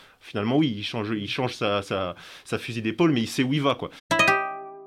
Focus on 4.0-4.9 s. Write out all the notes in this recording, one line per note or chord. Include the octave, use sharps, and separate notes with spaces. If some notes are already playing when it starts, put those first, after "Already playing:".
E4
D#5
G4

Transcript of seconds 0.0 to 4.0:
finalement, oui, il change, il change sa, sa, fusil d'épaule, mais il sait où il va. Quoi.